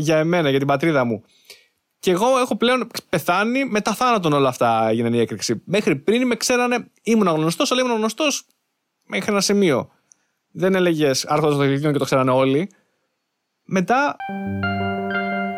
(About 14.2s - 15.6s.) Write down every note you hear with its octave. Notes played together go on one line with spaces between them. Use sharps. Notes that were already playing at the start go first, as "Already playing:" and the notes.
Already playing: G5 G6
G3
G2
G3 F5 F6
G3
G3
G6
G3 F5 F6
G3